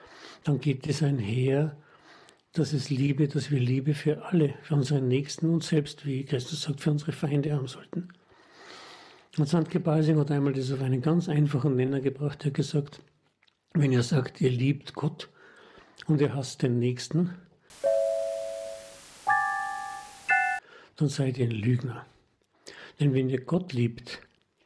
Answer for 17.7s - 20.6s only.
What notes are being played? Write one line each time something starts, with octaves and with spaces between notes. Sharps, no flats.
C#5 E5
G5 G#5 D6 G#6 A6
F#5 G5 F#6 A6 C7 E7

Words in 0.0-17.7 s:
dann geht es einher, dass es Liebe, dass wir Liebe für alle, für unseren Nächsten und selbst, wie Christus sagt, für unsere Feinde haben sollten. Und Sandke Basing hat einmal das auf einen ganz einfachen Nenner gebracht. Er hat gesagt, wenn ihr sagt, ihr liebt Gott und ihr hasst den Nächsten,